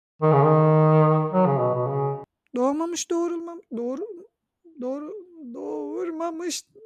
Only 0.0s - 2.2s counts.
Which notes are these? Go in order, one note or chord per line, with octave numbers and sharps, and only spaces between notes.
D#3
C#3
D#3
F#3
C#3
B2
B2
C#3